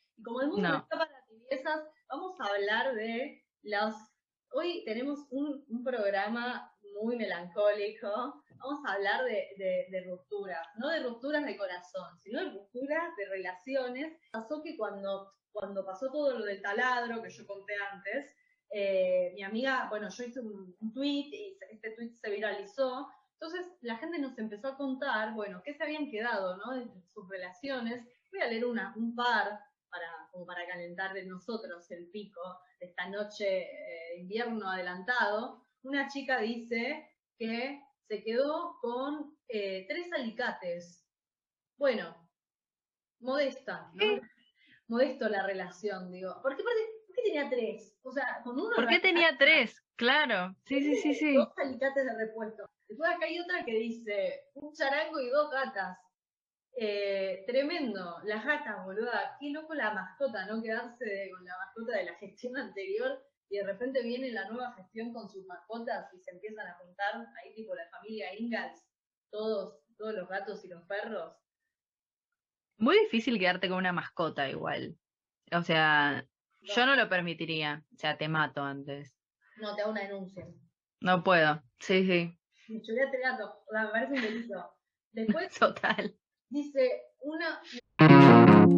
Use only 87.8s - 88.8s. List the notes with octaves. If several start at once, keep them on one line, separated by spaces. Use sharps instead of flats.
D#3
C#3 F3
A#2 C#4 F4
G#2 F3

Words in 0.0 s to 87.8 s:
Y como el mundo no está para tibiezas, vamos a hablar de los Hoy tenemos un, programa muy melancólico. Vamos a hablar de, rupturas, no de rupturas de corazón, sino de rupturas de relaciones. Pasó que cuando, cuando pasó todo lo del taladro que yo conté antes, eh, mi amiga, bueno, yo hice un, tweet y este tweet se viralizó. Entonces la gente nos empezó a contar, bueno, qué se habían quedado, ¿no? De sus relaciones. Voy a leer una, un par para, como para calentar de nosotros el pico de esta noche de eh, invierno adelantado, una chica dice que se quedó con eh, tres alicates. Bueno, modesta, ¿no? Modesto la relación, digo. ¿Por qué, por qué tenía tres? O sea, con uno... ¿Por qué tenía tres? Claro, sí, sí, sí, sí. Dos alicates de repuesto. Después acá hay otra que dice, un charango y dos gatas. Eh, tremendo, las gatas, boluda, qué loco la mascota, ¿no? Quedarse con la mascota de la gestión anterior y de repente viene la nueva gestión con sus mascotas y se empiezan a juntar, ahí tipo la familia Ingalls, todos, todos los gatos y los perros. Muy difícil quedarte con una mascota igual. O sea, yo no lo permitiría. O sea, te mato antes. No, te hago una denuncia. No puedo. Sí, sí. Me choré gato. me parece un delito. Después. Total. Dice, una,